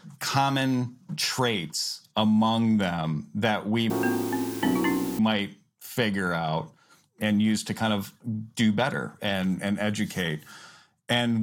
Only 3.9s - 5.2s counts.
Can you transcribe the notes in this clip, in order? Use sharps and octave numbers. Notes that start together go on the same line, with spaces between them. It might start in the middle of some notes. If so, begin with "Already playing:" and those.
Already playing: A2 F3 A#3 C#4 F#4
B3
C4
C2 B2 F#3 C4 D4
E4
C#4 D#4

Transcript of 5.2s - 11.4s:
might figure out and use to kind of do better and and educate? And